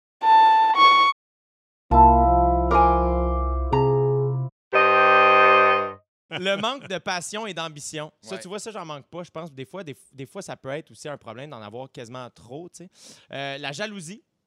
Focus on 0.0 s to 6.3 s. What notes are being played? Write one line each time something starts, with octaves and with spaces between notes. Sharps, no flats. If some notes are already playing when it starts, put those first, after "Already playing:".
A5
C#6
C2 A#3 E4 F4 A5
F3
A#4 C5 G#5 C6 D6
C3 G#4 A#5
G2 G4 C5 D#5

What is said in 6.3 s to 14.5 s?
Le manque de passion et d'ambition. Ça, Ouais. tu vois, ça, j'en manque pas. Je pense que des fois, des, des fois, ça peut être aussi un problème d'en avoir quasiment trop, tu sais. Euh, la jalousie.